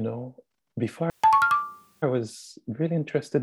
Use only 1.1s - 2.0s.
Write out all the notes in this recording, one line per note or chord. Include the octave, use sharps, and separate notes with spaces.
A5
C#6
F6
D6